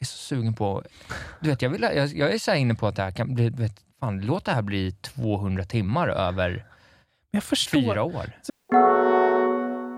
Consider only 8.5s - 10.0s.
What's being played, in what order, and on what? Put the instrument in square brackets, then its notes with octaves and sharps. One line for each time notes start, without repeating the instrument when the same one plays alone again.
[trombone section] F#3 A3 F#4 [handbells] B3 [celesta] G#4 F#5 E6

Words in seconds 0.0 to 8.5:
är så sugen på, du vet, jag, vill, jag, jag är så inne på att det här kan bli, vet, fan låt det här bli 200 timmar över jag förstår, fyra år. Så